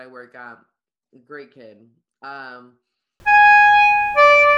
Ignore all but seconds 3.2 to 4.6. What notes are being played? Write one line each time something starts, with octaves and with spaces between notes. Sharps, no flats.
G#5
D5